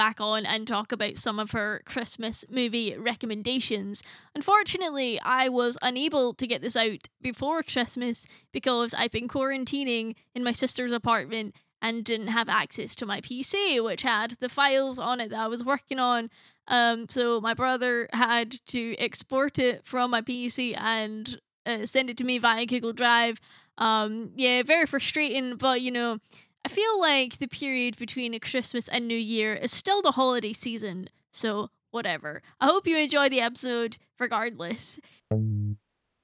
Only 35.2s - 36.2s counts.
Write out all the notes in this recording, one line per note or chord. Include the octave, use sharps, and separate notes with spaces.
A2
G#2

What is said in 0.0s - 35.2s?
back on and talk about some of her Christmas movie recommendations. Unfortunately, I was unable to get this out before Christmas because I've been quarantining in my sister's apartment and didn't have access to my PC, which had the files on it that I was working on um, so my brother had to export it from my PC and uh, send it to me via Google Drive. Um, yeah, very frustrating, but you know, I feel like the period between Christmas and New Year is still the holiday season, so whatever. I hope you enjoy the episode regardless.